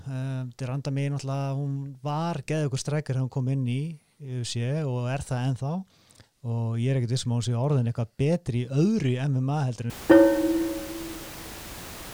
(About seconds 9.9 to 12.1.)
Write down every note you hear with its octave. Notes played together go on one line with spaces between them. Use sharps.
D#4 E4 C#5